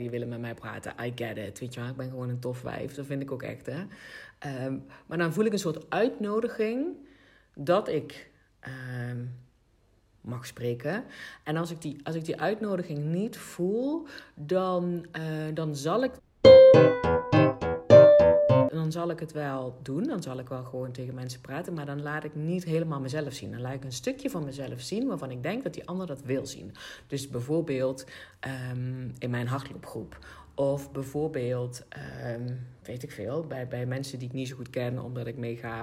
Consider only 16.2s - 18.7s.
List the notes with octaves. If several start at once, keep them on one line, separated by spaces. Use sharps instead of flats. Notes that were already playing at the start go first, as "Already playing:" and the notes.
E2 C5
C3 D#3 B4
E2
C3 D#3
E2
C3 D#3 D5
E2
C3